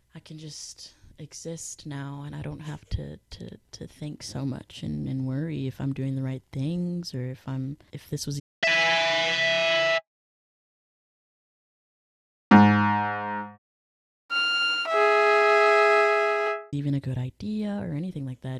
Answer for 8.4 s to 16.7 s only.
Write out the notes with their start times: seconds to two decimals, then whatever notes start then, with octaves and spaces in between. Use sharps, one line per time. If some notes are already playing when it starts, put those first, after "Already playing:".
8.63 E5 G#5
12.51 G#2
14.32 F6
14.89 G#4 E5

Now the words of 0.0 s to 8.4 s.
i can just exist now and i don't have to to to think so much and, and worry if i'm doing the right things or if i'm if this was